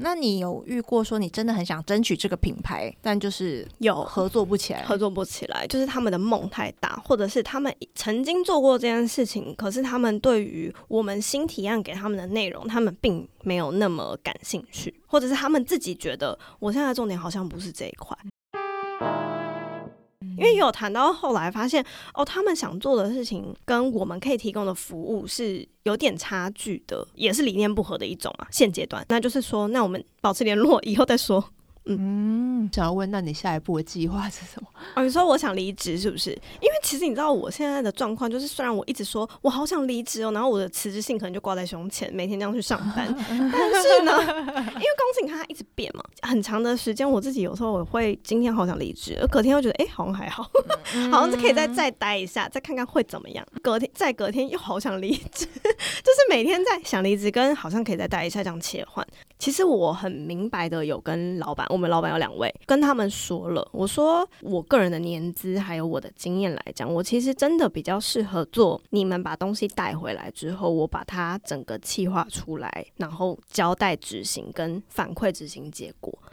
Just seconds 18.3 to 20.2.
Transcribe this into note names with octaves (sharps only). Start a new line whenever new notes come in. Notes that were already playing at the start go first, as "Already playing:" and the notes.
G4 G#4
A#2 D#3 G#3 E4